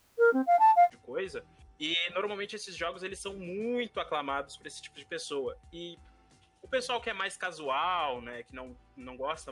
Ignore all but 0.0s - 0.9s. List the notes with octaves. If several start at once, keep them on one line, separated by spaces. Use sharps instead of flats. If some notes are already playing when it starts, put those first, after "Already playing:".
A#4
C4
F5
A5
F5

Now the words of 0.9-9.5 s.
de coisa, e normalmente esses jogos eles são muito aclamados por esse tipo de pessoa. E o pessoal que é mais casual, né, que não, não gosta